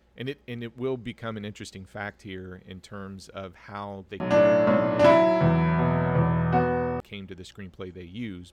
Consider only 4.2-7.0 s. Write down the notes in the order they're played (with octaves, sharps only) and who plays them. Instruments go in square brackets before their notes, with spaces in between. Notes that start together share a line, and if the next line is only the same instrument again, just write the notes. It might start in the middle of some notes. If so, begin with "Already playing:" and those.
Already playing: [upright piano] B1 F#3
[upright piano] A2 [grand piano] D4
[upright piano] B1
[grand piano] D4
[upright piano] F#3 [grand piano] E4
[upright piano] E2
B2
E2
[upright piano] B3 [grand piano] F#4